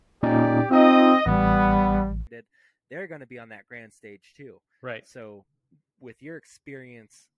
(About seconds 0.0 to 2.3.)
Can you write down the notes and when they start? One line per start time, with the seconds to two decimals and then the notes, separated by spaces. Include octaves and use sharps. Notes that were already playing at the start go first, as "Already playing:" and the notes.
0.23 A#2 C#4 D#4 G4 D5
0.71 C4 D#4 F4 D#5
1.26 A1 G3 B3